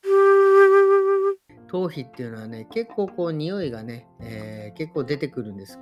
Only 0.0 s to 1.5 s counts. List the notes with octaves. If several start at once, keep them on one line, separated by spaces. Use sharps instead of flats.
G4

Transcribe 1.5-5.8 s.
頭皮っていうのはね結構こう匂いがね、えー、結構出てくるんです。